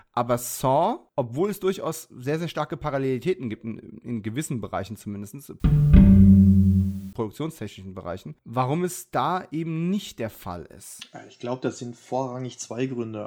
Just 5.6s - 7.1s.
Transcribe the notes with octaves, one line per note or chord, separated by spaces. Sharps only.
D3
F#2 G3